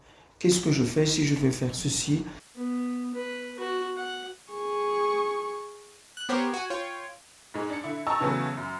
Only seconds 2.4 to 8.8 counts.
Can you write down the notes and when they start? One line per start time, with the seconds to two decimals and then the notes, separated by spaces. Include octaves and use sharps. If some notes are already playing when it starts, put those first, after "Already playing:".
2.55 B3
3.14 B4
3.59 F#4
3.96 F#5
4.53 G#4 C#6
6.17 F#6
6.29 B3 G4 A#4 C5 C#5
6.54 F#4 G#5
6.70 F4 C#5 G5
7.54 G#2 G#3
7.70 D4 C#7
7.84 D3 E4
8.07 D#5 G5 A5 A#5 C#6 E6
8.20 E2 C#3 E3 F#3 A3 B3
8.57 F#2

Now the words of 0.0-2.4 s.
Qu'est-ce que je fais si je veux faire ceci?